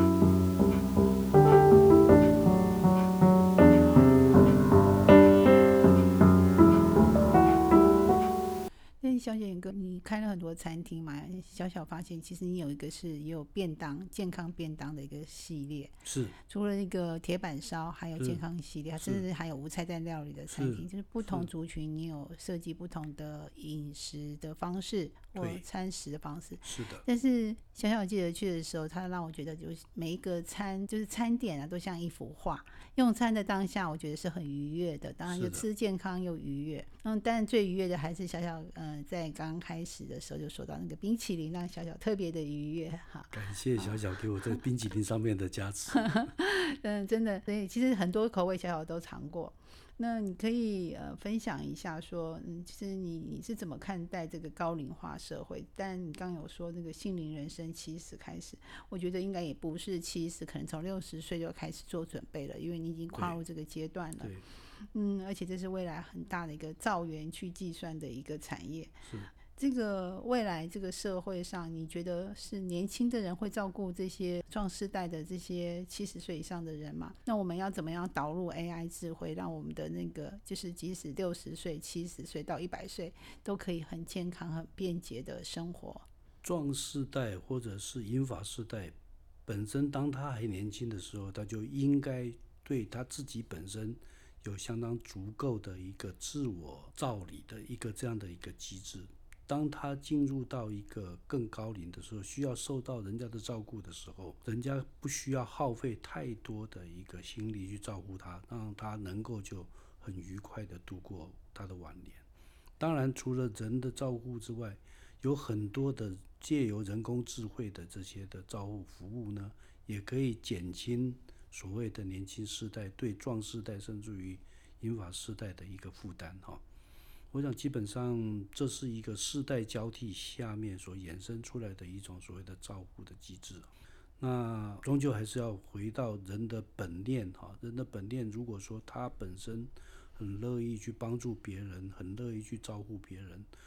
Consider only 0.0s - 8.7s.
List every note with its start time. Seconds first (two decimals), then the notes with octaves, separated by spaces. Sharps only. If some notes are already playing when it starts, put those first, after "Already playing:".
Already playing: F#2 E4
0.22 F#2
0.59 C2
0.96 C2
1.34 D3 G4
1.45 A4
1.52 G4
1.71 A3 G4
1.90 E4
2.09 A1 D4
2.46 F#3
2.83 F#3
3.21 F#3
3.58 E2 D4
3.96 C3
4.34 G1
4.72 G2
5.09 G3 D4
5.46 G3 C4
5.84 F#2
6.21 F#2
6.58 E1 E4
6.96 D2
7.15 D5
7.33 E3 F#4
7.71 G3 E4
8.08 A3 F#4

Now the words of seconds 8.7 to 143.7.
那小姐哥，你开了很多餐厅嘛？小小发现，其实你有一个是也有便当、健康便当的一个系列。是，除了那个铁板烧，还有健康系列，甚至还有无菜单料理的餐厅，就是不同族群，你有设计不同的饮食的方式或餐食的方式。是的。但是小小记得去的时候，他让我觉得，就是每一个餐，就是餐点啊，都像一幅画。用餐的当下，我觉得是很愉悦的。当然，就吃健康又愉悦。嗯，但最愉悦的还是小小，嗯，在刚开始的时候就说到那个冰淇淋，让小小特别的愉悦。哈，感谢小小给我在冰淇淋上面的加持。嗯，真的，所以其实很多口味小小都尝过。那你可以呃分享一下，说嗯，其实你你是怎么看待这个高龄化社会？但你刚有说那个心灵人生七十开始，我觉得应该也不是七十，可能从六十岁就开始做准备了，因为你已经跨入这个阶段了。嗯，而且这是未来很大的一个造园去计算的一个产业。是。这个未来这个社会上，你觉得是年轻的人会照顾这些壮世代的这些七十岁以上的人吗？那我们要怎么样导入 AI 智慧，让我们的那个就是即使六十岁、七十岁到一百岁都可以很健康、很便捷的生活？壮世代或者是银发世代，本身当他还年轻的时候，他就应该对他自己本身有相当足够的一个自我照理的一个这样的一个机制。当他进入到一个更高龄的时候，需要受到人家的照顾的时候，人家不需要耗费太多的一个心力去照顾他，让他能够就很愉快的度过他的晚年。当然，除了人的照顾之外，有很多的借由人工智慧的这些的照顾服务呢，也可以减轻所谓的年轻世代对壮世代甚至于银发世代的一个负担哈。我想，基本上这是一个世代交替下面所衍生出来的一种所谓的照顾的机制。那终究还是要回到人的本念哈，人的本念，如果说他本身很乐意去帮助别人，很乐意去照顾别人，